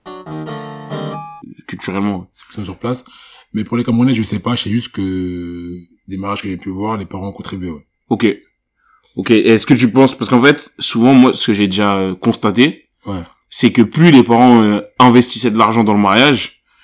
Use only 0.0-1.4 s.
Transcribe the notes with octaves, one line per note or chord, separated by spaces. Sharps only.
F#3 D4
D#2 D#3
D3 F3 A3 A4 A#4
D3 D#3 G3 G#3 A#3 C4
G#5 D6